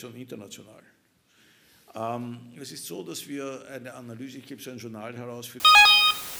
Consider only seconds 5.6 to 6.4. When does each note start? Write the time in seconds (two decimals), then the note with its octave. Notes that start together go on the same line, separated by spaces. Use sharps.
5.65 D#6
5.75 G#5
5.85 D#6